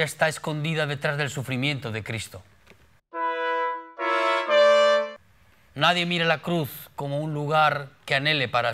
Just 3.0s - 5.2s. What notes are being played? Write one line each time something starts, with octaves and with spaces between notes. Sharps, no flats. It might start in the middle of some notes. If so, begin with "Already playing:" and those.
E4 B4
E4 F4 A#4 C#5 E5
A3 C5 D5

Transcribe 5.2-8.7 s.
Nadie mira la cruz como un lugar que anhele para